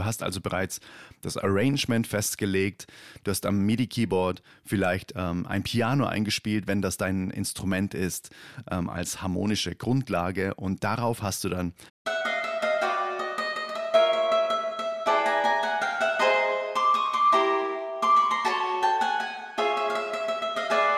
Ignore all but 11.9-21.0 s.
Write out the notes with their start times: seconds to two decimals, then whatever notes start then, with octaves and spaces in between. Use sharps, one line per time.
12.06 E5 F#5
12.25 D#5 F5
12.44 E5
12.62 D#5 F5
12.81 F#4 B4 D5 F5 G5
13.19 D#5
13.38 D#5
13.56 D#5
13.69 D#5
13.75 E5
13.94 F4 A#4 C#5 E5
14.13 E5
14.32 E5
14.50 E5
14.79 E5
15.06 E4 G#4 B4 D5 G5 A5
15.26 G#5 A#5
15.44 G#5 A#5
15.63 F#5 G#5
15.81 F5 G5
16.01 E5 F#5
16.19 G#4 C5 D#5 A#5 C6
16.75 C6 D6
16.94 C#6 D#6
17.13 C6 D6
17.32 E4 G4 A#4 A#5 C6
18.02 C6 D6
18.16 B5 C#6
18.31 A#5 C6
18.45 F#4 A4 C#5 A5 B5
18.83 G5 A5
19.01 F#5 G#5
19.20 F#5 G#5
19.58 F4 G#4 C#5 E5
19.77 E5
19.90 F5
19.95 E5
20.13 E5
20.28 E5
20.42 E5
20.56 D#5 F5
20.70 G#4 B4 D5 E5 F#5